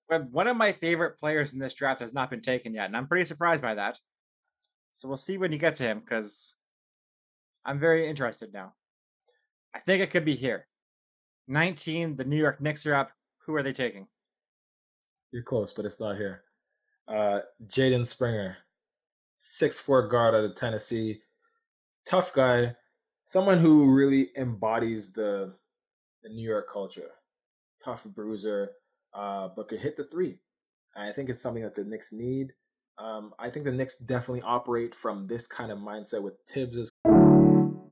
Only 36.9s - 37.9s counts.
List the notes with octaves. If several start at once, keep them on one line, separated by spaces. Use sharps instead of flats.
D3 F#3 A3 E4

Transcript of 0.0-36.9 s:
One of my favorite players in this draft has not been taken yet, and I'm pretty surprised by that. So we'll see when you get to him because I'm very interested now. I think it could be here. 19, the New York Knicks are up. Who are they taking? You're close, but it's not here. Uh, Jaden Springer, six four guard out of Tennessee, tough guy, someone who really embodies the the New York culture. Tough bruiser, uh, but could hit the three. I think it's something that the Knicks need. Um, I think the Knicks definitely operate from this kind of mindset with Thibs as